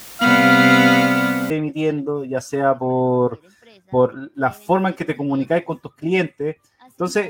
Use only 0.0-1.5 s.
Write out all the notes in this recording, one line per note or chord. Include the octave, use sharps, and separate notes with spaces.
C3 G3 B3 F5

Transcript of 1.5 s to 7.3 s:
emitiendo, ya sea por, por la forma en que te comunicáis con tus clientes. Entonces,